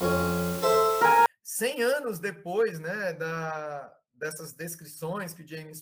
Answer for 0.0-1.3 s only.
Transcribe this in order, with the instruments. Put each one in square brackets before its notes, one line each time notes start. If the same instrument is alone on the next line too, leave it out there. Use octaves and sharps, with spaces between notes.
[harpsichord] F2 C#4
A4 C5 E5
[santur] A#4 G#5